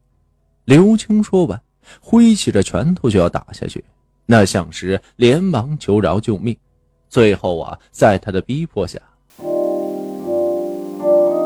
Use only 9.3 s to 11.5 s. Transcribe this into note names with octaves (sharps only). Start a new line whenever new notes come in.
C3 D#3 G3 A#3 F4
G2 F3 A#3
C3 F3 A#3 D4
D#4